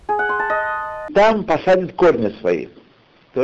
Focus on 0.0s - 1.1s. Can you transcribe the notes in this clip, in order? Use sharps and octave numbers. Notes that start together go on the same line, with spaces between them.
G#4
F#5
C6
A5
D#5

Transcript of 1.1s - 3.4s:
там посадит корни свои. То